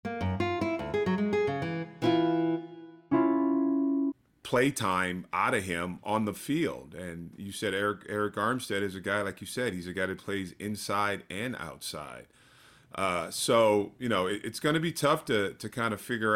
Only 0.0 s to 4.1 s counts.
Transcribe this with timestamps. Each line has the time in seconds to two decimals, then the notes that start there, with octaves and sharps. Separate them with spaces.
0.05 A#3
0.21 F#2
0.40 F4
0.61 E4
0.79 D2
0.94 G#4
1.06 F#3
1.18 G#3
1.33 G#4
1.47 C#3
1.62 E3
2.02 E3 E4 F4
3.11 C#4 E4 F4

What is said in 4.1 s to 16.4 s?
play time out of him on the field. And you said Eric Arik Armstead is a guy like you said he's a guy that plays inside and outside. Uh, so you know it, it's going to be tough to to kind of figure